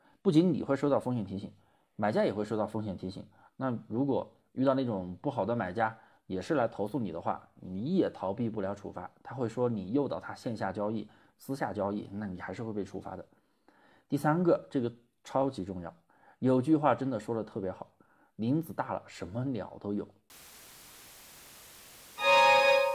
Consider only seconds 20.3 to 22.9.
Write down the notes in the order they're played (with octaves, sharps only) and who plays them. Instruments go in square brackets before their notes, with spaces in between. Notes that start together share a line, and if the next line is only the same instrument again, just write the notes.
[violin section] C5 C#5 G#5 A#5 D#6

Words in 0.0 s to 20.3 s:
不仅你会收到风险提醒，买家也会收到风险提醒。那如果遇到那种不好的买家，也是来投诉你的话，你也逃避不了处罚。他会说你诱导他线下交易、私下交易，那你还是会被处罚的。第三个，这个超级重要。有句话真的说的特别好：林子大了，什么鸟都有。